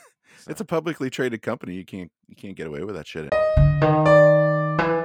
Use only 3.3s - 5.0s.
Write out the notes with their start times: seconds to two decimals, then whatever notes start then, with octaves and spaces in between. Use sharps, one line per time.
3.32 D#5
3.57 D3
3.81 D#3
4.06 D5
4.78 E3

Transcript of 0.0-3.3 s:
it's a publicly traded company. You can't you can't get away with that shit.